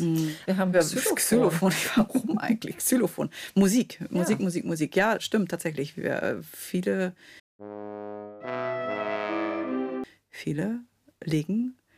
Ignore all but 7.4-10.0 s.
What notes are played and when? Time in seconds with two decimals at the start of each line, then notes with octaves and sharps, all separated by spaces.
7.60 G#2
8.44 B2 E5
8.86 G#2
9.28 E4 D5
9.66 C4 G4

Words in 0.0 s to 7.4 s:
Mhm. Wir haben Xylophon. Xylophon. Warum eigentlich? Xylophon. Musik, Musik, ja. Musik, Musik. Ja, stimmt tatsächlich. Wir, äh, viele,